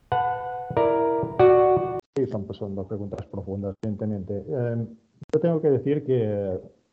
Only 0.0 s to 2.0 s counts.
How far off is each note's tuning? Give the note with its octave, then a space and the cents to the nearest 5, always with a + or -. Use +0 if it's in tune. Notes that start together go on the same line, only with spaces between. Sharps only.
B4 +25 F#5 -15 A5 +10
E4 +0 A#4 +0 D5 +0
F#4 +0 D5 +10 F#5 +0